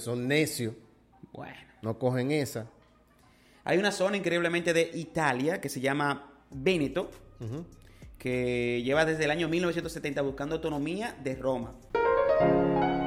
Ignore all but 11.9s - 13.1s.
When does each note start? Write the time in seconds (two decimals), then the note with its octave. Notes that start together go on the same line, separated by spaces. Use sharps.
11.95 A#4
12.05 C5
12.17 C#5
12.29 D#5
12.40 C#2 C#3 F3 G#3 F5
12.76 G#5
12.82 F#5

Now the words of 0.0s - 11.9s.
son necios, Bueno. no cogen esa. Hay una zona increíblemente de Italia que se llama Véneto, que lleva desde el año 1970 buscando autonomía de Roma.